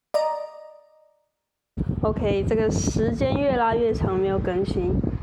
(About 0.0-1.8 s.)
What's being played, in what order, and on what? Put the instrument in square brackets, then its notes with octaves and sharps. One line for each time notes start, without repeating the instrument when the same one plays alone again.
[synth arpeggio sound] D5 D#5 A#5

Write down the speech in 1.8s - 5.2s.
OK，这个时间越拉越长，没有更新，